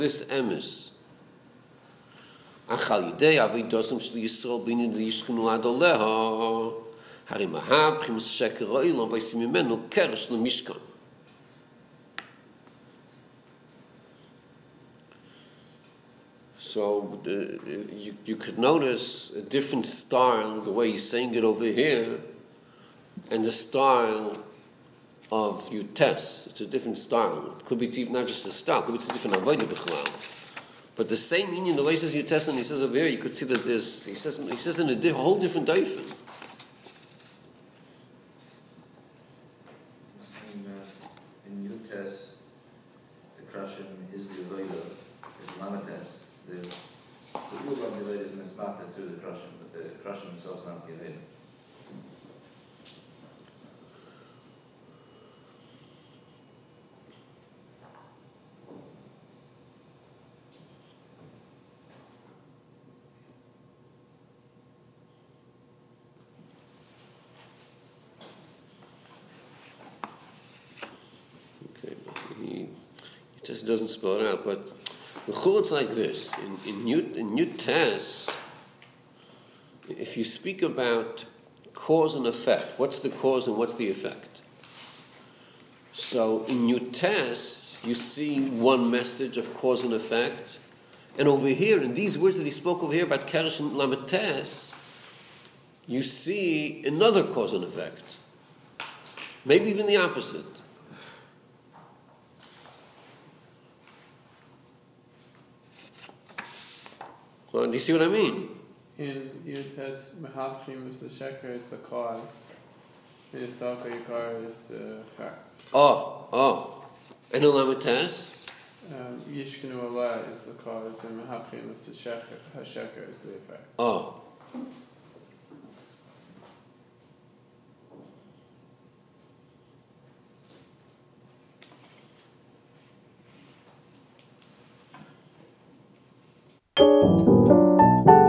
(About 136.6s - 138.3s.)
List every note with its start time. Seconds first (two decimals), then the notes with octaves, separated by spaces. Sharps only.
136.77 D4 G#4 C#5 G7
137.02 A1 F#2 E3
137.27 D#1 G2 A#3 B3
137.48 F#3 D4 F4
137.79 B1 A5
138.05 F#1 G#3 G4 A4 F#5 A5